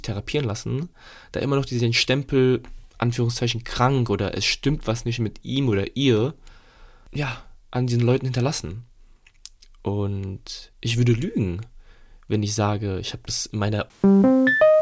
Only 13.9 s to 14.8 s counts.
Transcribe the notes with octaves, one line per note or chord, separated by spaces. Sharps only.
G3
C4
A6
D#5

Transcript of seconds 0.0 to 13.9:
therapieren lassen, da immer noch diesen Stempel, Anführungszeichen, krank oder es stimmt was nicht mit ihm oder ihr, ja, an diesen Leuten hinterlassen. Und ich würde lügen, wenn ich sage, ich habe das in meiner